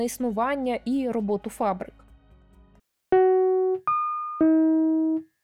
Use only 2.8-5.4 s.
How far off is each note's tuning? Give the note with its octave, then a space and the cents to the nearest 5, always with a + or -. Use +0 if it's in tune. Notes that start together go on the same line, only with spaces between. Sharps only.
F#4 +15
D#6 -35
D#4 +40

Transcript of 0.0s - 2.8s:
існування і роботу фабрик.